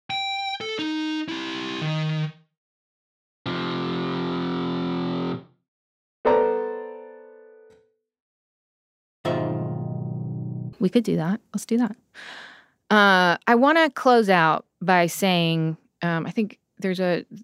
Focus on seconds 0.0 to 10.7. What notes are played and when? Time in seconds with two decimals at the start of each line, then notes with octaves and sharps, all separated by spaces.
0.10 G5
0.61 A4
0.79 D#4
1.28 E4 G4
1.81 D#3
3.46 C3 F3
6.25 B3 A4 C5 D5 A#5
9.25 B1 G#2 D#3 F4 C5 E5